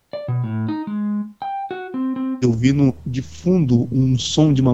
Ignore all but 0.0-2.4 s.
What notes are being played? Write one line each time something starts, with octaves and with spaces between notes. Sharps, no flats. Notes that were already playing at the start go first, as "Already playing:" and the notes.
D5
B2
A2
D#4
G#3
G5
F#4
C4
C4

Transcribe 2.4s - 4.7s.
e ouvindo de fundo um som de uma